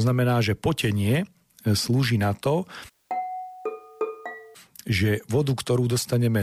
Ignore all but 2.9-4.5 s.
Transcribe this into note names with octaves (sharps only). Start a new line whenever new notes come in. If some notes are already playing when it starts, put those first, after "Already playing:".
F#5
A4
A4
F5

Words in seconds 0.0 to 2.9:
znamená, že potenie slúži na to,